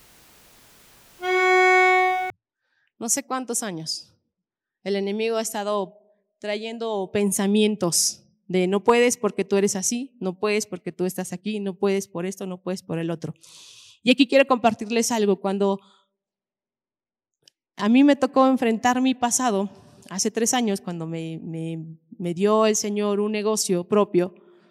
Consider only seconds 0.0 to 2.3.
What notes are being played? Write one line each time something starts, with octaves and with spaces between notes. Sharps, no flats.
F#4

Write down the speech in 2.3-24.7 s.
No sé cuántos años. El enemigo ha estado trayendo pensamientos de no puedes porque tú eres así, no puedes porque tú estás aquí, no puedes por esto, no puedes por el otro. Y aquí quiero compartirles algo. Cuando a mí me tocó enfrentar mi pasado, hace tres años, cuando me, me, dio el Señor un negocio propio,